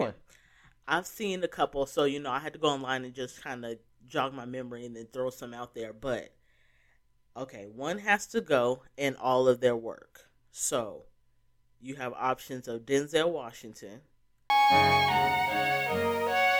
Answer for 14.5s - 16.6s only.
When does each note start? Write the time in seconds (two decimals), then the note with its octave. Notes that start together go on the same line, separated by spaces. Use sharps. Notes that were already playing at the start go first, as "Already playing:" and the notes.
Already playing: G#5 C#6
14.70 F#2 C#3 F#3 D#4
15.10 D#2 C#3 G#3 F#5 A#5
15.49 C#3 G#3 D#4 C#5 F#5
15.89 F#2 F#3 A#3 A#4 D#5
16.29 C#5 F#5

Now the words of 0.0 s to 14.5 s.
one. I've seen a couple, so you know I had to go online and just kind of jog my memory and then throw some out there. But okay, one has to go in all of their work. So you have options of Denzel Washington,